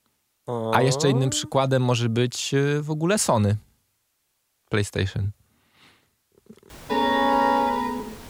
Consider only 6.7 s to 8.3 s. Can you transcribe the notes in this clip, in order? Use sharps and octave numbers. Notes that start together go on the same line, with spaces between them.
A3 B3 C#4 G#4 B4 A#5